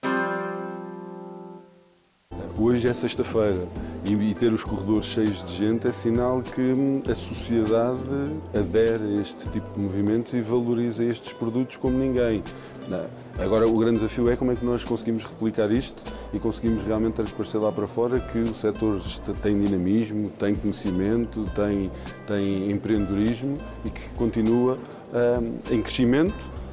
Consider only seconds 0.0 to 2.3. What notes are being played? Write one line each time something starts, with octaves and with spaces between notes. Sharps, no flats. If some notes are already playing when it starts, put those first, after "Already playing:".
F3 G3 C4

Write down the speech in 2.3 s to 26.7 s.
hoje é sexta-feira, e, ter os corredores cheios de gente é sinal que hum, a sociedade adere a este tipo de movimentos e valoriza estes produtos como ninguém. Agora, o grande desafio é como é que nós conseguimos replicar isto e conseguimos realmente transparecer lá para fora que o setor tem dinamismo, tem conhecimento, tem, tem empreendedorismo e que continua hum, em crescimento